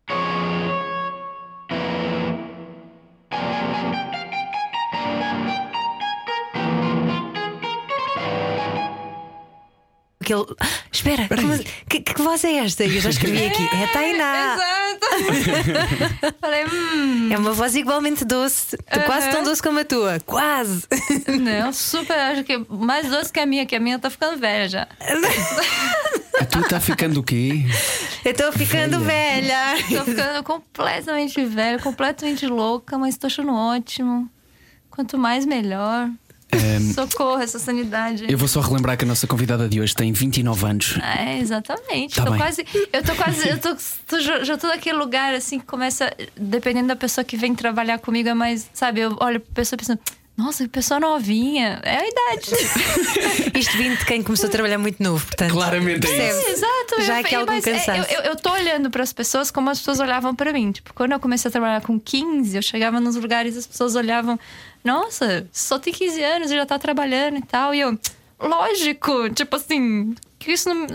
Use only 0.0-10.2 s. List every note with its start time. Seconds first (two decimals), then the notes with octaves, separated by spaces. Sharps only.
0.10 F2 C#3 F3 G#3 C#5
1.71 F2 E3 A#3 E4
3.32 F2 C3 G3 A#3 G#5
3.52 G#5
3.74 G#5
3.94 G5
4.14 F5
4.33 G5
4.54 G#5
4.74 A#5
4.93 G2 G3 A#3 A#5
5.21 G#5
5.48 G5
5.74 A#5
6.01 G#5
6.28 A#4
6.55 F2 E3 A#3 G4
6.82 F4
7.09 F4
7.36 G#4
7.64 A#4
7.90 C#5
7.99 C5
8.08 C#5
8.16 G#2 E3 G3 F5
8.58 G#5
8.77 G#5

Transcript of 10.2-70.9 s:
aquele. Ah, espera, como- que, que voz é esta? E eu já escrevi aqui. É a Tainá. Exato. Falei, hum, É uma voz igualmente doce. Quase Aham. tão doce como a tua. Quase. não, super, acho que mais doce que a minha, que a minha tá ficando velha já. A tua está ficando o quê? Eu estou ficando velha. Tô ficando completamente velha, completamente louca, mas tô achando ótimo. Quanto mais, melhor. Socorro, essa sanidade. Eu vou só relembrar que a nossa convidada de hoje tem 29 anos. É, exatamente. Tá tô bem. quase. Eu tô quase. Eu tô, tô- já já tô naquele lugar assim que começa. Dependendo da pessoa que vem trabalhar comigo, é mais. Sabe, eu olho pra pessoa pensando. Nossa, que pessoa novinha. É a idade. Isto vindo de quem começou a trabalhar muito novo, portanto. Claramente é percebes? isso. Exato. Já eu, aqui eu- algum mas é, cansaço. eu, eu, eu tô olhando para as pessoas como as pessoas olhavam para mim. Tipo, quando eu comecei a trabalhar com 15, eu chegava nos lugares e as pessoas olhavam. Nossa, só tem 15 anos e já tá trabalhando e tal. E eu, lógico, tipo assim, que isso não.